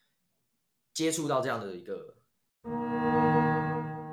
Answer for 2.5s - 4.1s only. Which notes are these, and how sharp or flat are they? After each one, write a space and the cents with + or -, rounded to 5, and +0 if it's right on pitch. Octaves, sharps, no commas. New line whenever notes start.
D#3 +0 A#3 +35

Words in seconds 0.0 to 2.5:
接触到这样的一个，